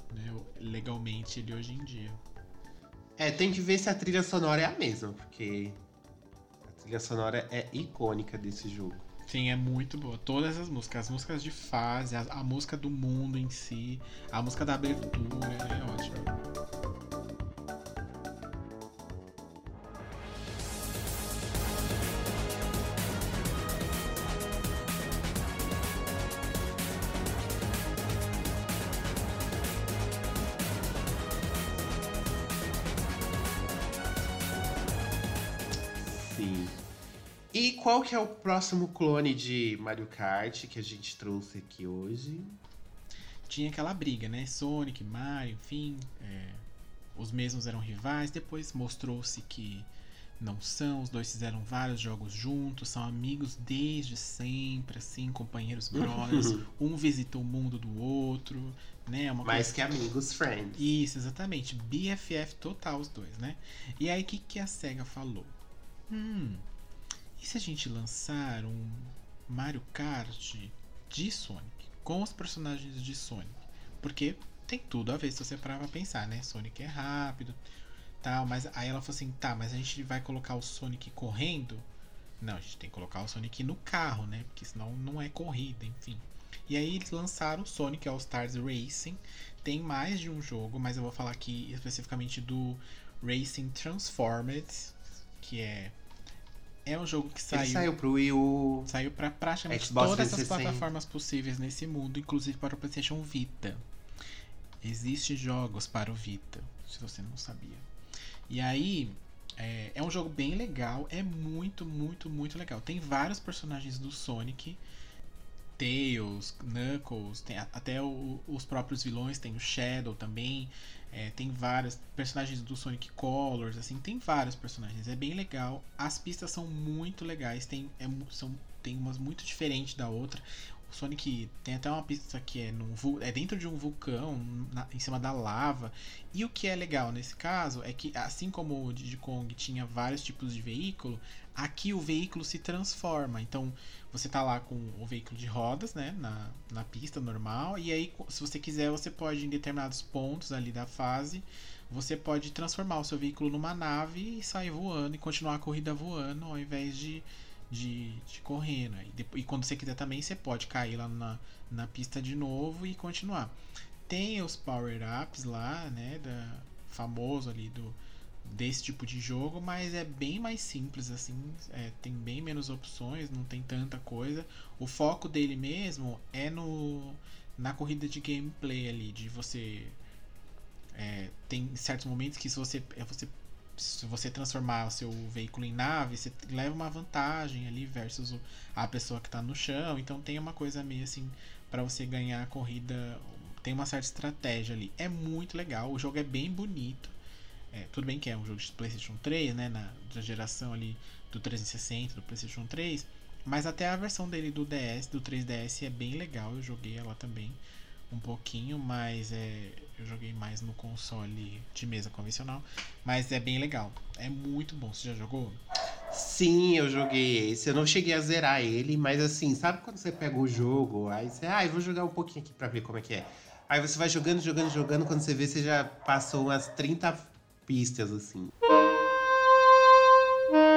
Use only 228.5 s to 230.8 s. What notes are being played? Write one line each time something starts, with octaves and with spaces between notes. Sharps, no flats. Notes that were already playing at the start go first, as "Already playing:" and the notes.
A#4
D#4 C5
D#4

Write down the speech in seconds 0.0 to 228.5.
né, legalmente ele hoje em dia. É, tem que ver se a trilha sonora é a mesma, porque a trilha sonora é icônica desse jogo. Sim, é muito boa. Todas as músicas, as músicas de fase, a, a música do mundo em si, a música da abertura, é ótimo. Qual que é o próximo clone de Mario Kart que a gente trouxe aqui hoje? Tinha aquela briga, né? Sonic, Mario, enfim. é, os mesmos eram rivais. Depois mostrou-se que não são. Os dois fizeram vários jogos juntos, são amigos desde sempre, assim, companheiros brothers. um visita o mundo do outro, né? É Uma Mais que amigos, friends. Isso, exatamente. BFF total os dois, né? E aí, o que, que a SEGA falou? Hum, e se a gente lançar um Mario Kart de Sonic? Com os personagens de Sonic? Porque tem tudo a ver se você parar pra pensar, né? Sonic é rápido, tal, mas aí ela falou assim, tá, mas a gente vai colocar o Sonic correndo? Não, a gente tem que colocar o Sonic no carro, né? Porque senão não é corrida, enfim. E aí eles lançaram o Sonic All Stars Racing. Tem mais de um jogo, mas eu vou falar aqui especificamente do Racing Transformed, que é é um jogo que Ele saiu saiu pro Wii U. saiu para praticamente Xbox todas as 360. plataformas possíveis nesse mundo, inclusive para o PlayStation Vita. Existem jogos para o Vita, se você não sabia. E aí, é, é um jogo bem legal, é muito, muito, muito legal. Tem vários personagens do Sonic, Tails, Knuckles, tem até o- os próprios vilões, tem o Shadow também, é, tem vários personagens do Sonic Colors, assim, tem vários personagens, é bem legal. As pistas são muito legais, tem, é são, tem umas muito diferentes da outra. O Sonic tem até uma pista que é, num, é dentro de um vulcão, na- em cima da lava. E o que é legal nesse caso é que, assim como o Diddy Kong tinha vários tipos de veículo, aqui o veículo se transforma. Então, você tá lá com o veículo de rodas, né, na, na pista normal, e aí, se você quiser, você pode, em determinados pontos ali da fase, você pode transformar o seu veículo numa nave e sair voando e continuar a corrida voando, ao invés de, de, de correndo. E, depo- e quando você quiser também, você pode cair lá na, na pista de novo e continuar. Tem os power-ups lá, né, da, famoso ali do, desse tipo de jogo, mas é bem mais simples assim, é, tem bem menos opções, não tem tanta coisa. O foco dele mesmo é no na corrida de gameplay ali, de você é, tem certos momentos que se você é você se você transformar o seu veículo em nave, você leva uma vantagem ali versus a pessoa que está no chão. Então tem uma coisa meio assim para você ganhar a corrida, tem uma certa estratégia ali. É muito legal, o jogo é bem bonito. É, tudo bem que é um jogo de PlayStation 3, né, na da geração ali do 360, do PlayStation 3, mas até a versão dele do DS, do 3DS é bem legal. Eu joguei ela também um pouquinho, mas é, eu joguei mais no console de mesa convencional, mas é bem legal. É muito bom. Você já jogou? Sim, eu joguei esse. Eu não cheguei a zerar ele, mas assim, sabe quando você pega o jogo, aí você, ah, eu vou jogar um pouquinho aqui pra ver como é que é. Aí você vai jogando, jogando, jogando, quando você vê, você já passou umas 30 pistas, assim.